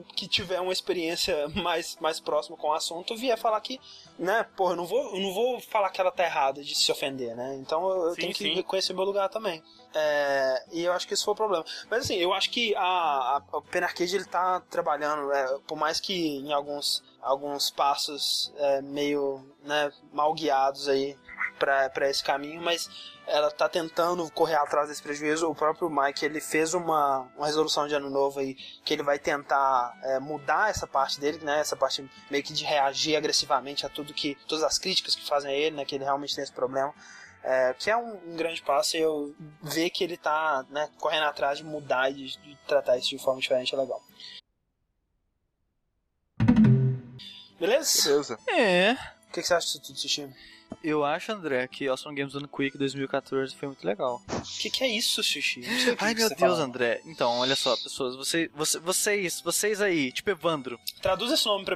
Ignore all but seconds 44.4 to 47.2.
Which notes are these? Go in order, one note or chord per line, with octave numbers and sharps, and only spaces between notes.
A2
B3
A3
C3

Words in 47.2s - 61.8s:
Beleza? Beleza. É. O que, que você acha disso tudo, Sushi? Eu acho, André, que Awesome Games Done Quick 2014 foi muito legal. O que, que é isso, Sushi? Ai, meu você Deus, fala. André. Então, olha só, pessoas, você, você- vocês, vocês aí, tipo Evandro, Traduz esse nome pra